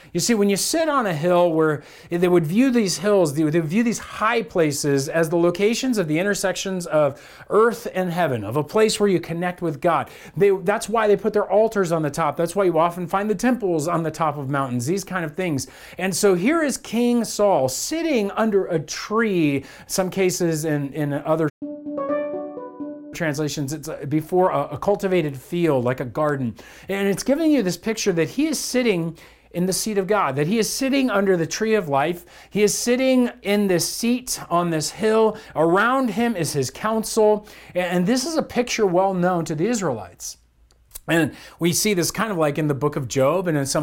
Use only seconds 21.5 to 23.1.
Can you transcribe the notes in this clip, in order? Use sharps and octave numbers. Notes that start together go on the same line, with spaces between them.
D4
D4
C#5
D4 D5
F#4
B4
D4